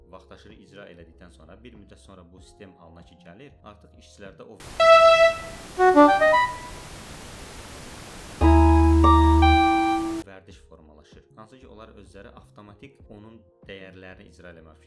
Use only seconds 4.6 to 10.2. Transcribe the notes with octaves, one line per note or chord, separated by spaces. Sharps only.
E5
F#4
D4
G5
D#5
B5
D#2 E4 G#5 A#5 D#6
A#5 D6
G5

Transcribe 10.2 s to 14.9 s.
vərdiş formalaşır. Hansı ki onlar özləri avtomatik onun dəyərlərini icra eləmək.